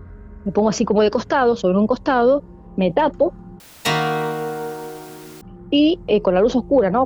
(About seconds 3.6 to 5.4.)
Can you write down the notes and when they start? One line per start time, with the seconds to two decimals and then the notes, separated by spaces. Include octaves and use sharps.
3.85 D#3 A#3 F#4 E5 A#5 B5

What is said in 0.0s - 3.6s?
me pongo así como de costado, sobre un costado, me tapo